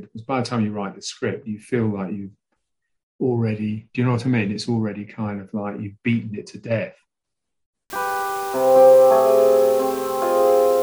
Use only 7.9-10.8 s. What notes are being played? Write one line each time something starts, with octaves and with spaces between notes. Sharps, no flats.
G4 B4
C3 C4
C4 G4
A3 G#4
C4
F4 G#4 C5 D#5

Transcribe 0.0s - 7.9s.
because by the time you write the script, you feel like you've already, do you know what I mean? It's already kind of like you've beaten it to death.